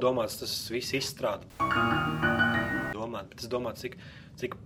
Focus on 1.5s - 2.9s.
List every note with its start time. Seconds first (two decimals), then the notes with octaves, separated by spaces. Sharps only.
1.59 C2 C#6
1.71 F6
1.75 A#2 D#6
1.91 D#2 F6
2.07 D#3
2.22 A#1 F#6
2.38 A#2 F#6
2.54 C2 A#6
2.70 C3 D#3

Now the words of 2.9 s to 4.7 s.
domāts, bet tas domāts, cik, cik